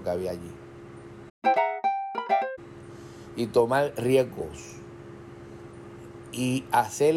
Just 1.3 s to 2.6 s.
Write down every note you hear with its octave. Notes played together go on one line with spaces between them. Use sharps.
E4 C5 G5
G#4 E5 F#5 A#5
G5
A#4 B5
D5 E5 F5 G5
C5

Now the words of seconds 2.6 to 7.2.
y tomar riesgos y hacer